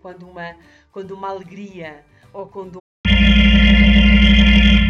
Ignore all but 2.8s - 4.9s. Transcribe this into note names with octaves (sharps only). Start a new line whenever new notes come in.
A#1 F2 F3 G3 G#3